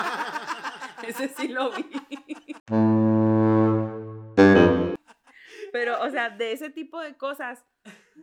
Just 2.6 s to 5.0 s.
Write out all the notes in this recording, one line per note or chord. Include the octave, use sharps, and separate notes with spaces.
A2
G2
F2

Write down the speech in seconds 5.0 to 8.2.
Pero, o sea, de ese tipo de cosas,